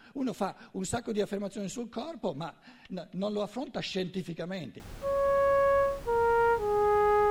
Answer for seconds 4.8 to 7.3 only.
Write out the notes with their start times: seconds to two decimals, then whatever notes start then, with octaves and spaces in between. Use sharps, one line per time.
5.04 C#5
6.08 A#4
6.60 G#4